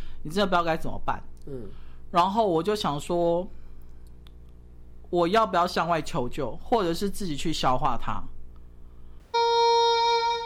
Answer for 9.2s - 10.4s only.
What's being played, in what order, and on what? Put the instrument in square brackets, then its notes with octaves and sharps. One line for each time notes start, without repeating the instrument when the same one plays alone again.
[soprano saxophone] A#4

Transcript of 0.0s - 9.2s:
你真的不知道该怎么办。嗯，然后我就想说，我要不要向外求救，或者是自己去消化它？